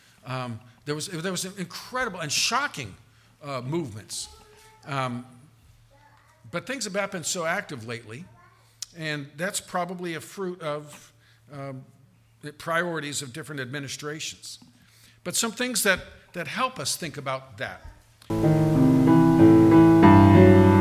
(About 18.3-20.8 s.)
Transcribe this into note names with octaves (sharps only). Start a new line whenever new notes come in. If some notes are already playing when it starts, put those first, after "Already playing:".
Already playing: A2 E3
D#3
C3
E3
A2
E3
G2
F#3